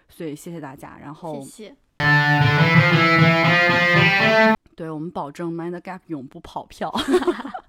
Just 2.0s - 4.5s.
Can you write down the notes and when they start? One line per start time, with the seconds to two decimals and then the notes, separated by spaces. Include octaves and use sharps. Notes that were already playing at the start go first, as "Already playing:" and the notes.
Already playing: D3
2.41 D3
2.59 E3
2.76 F3
2.92 E3
3.19 E3
3.44 F3
3.70 F3
3.96 G3
4.21 A3